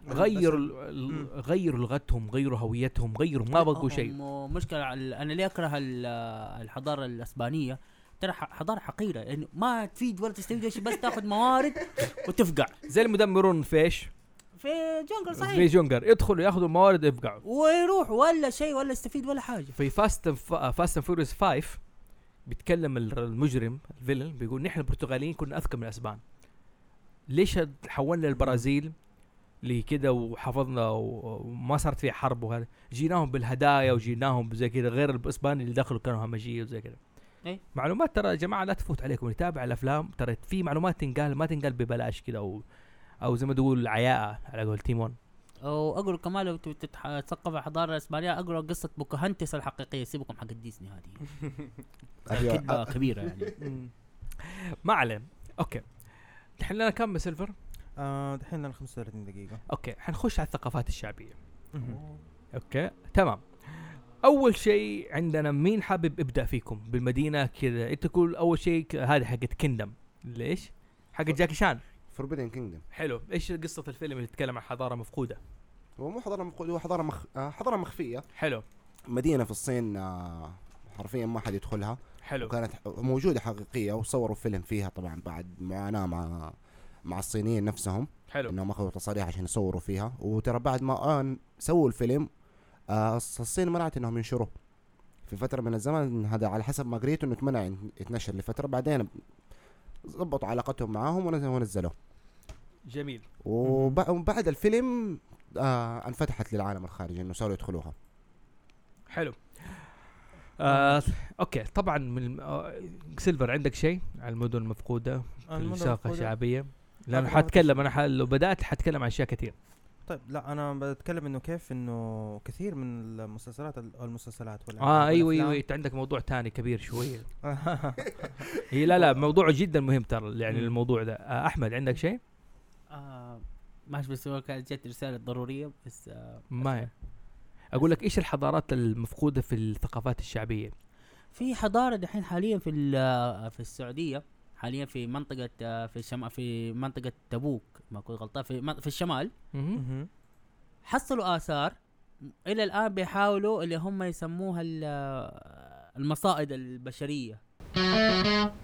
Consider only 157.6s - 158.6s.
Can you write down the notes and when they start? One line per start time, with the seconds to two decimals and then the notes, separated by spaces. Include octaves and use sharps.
157.76 F#3
157.93 A3
158.09 F#3
158.24 G#3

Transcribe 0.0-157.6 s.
غيروا. غيروا لغتهم غيروا هويتهم غيروا ما بقوا شيء. مشكلة أنا ليه أكره ال- الحضارة الإسبانية؟ ترى حضارة حقيرة يعني ما تفيد ولا تستفيد شيء بس تاخذ موارد وتفقع. زي المدمرون في إيش؟ في jungle في صحيح jungle يدخلوا ياخذوا الموارد يفقعوا ويروح ولا شيء ولا يستفيد ولا حاجة. في Fast Fast and Furious 5 بيتكلم ال- المجرم ال villain بيقول نحن البرتغاليين كنا أذكى من الأسبان. ليش حولنا البرازيل لكده وحافظنا و- وما صارت فيها حرب وهذا. جيناهم بالهدايا وجيناهم زي كده غير الأسبان اللي دخلوا كانوا همجية وزي كده. إيه. معلومات ترى يا جماعة لا تفوت عليكم اللي يتابع الأفلام ترى في معلومات تنقال ما تنقال ببلاش كده أو أو زي ما تقول عيال على قول تيمون. واقروا كمان لو تبي تتح- تثقف على الحضاره الإسبانية اقروا قصة بوكاهونتس الحقيقية سيبكم حق ديزني هذه. كذبه كبيرة يعني. ما عليه أوكي. نحن لنا كم سيلفر؟ آه دحين لنا 35 دقيقة. أوكي حنخش على الثقافات الشعبية. أوكي تمام. أول شيء عندنا مين حابب إبدأ فيكم بالمدينة كذا؟ أنت تقول أول شيء هذه حقت kingdom ليش؟ حق جاكي شان Forbidden Kingdom حلو. إيش قصة الفيلم اللي يتكلم عن حضارة مفقودة؟ هو مو حضارة مفقودة هو حضارة مخ... آه، حضارة مخفية. حلو. مدينة في الصين آه، حرفيا ما حد يدخلها. حلو. وكانت موجودة حقيقية وصوروا فيلم فيها طبعا بعد معاناه مع مع الصينيين نفسهم. حلو. إنهم أخذوا تصاريح عشان يصوروا فيها. وترى بعد ما آه سووا الفيلم الصين منعت إنهم ينشروه. في فترة من الزمن هذا على حسب ما قريت إنه اتمنع يتنشر. لفترة بعدين ظبطوا علاقتهم معاهم ونز- ونزلوه. جميل. وب- وبعد الفيلم آه انفتحت للعالم الخارجي إنه صاروا يدخلوها. حلو. آه أوكي. طبعا من آه سيلفر عندك شيء على المدن المفقودة؟ في الثقافة الشعبية؟ لأنه حتكلم أنا ح... لو بدأت حتكلم عن أشياء كثير طيب لا أنا بتكلم إنه كيف إنه كثير من المسلسلات المسلسلات ولا آه أيوه أيوه أنت عندك موضوع تاني كبير شوية هي لا لا موضوع جدا مهم ترى يعني. الموضوع ده. آه أحمد عندك شيء؟ آه ماشي بس هو كانت جت رسالة ضرورية بس آه ما. أقول لك إيش الحضارات المفقودة في الثقافات الشعبية؟ في حضارة دحين حاليا في ال- في السعودية. حاليا في منطقة آه، في الشمال في منطقة تبوك ما كنت غلطان في من- في الشمال. حصلوا آثار. إلى الآن بيحاولوا اللي هم يسموها ال- المصائد البشرية.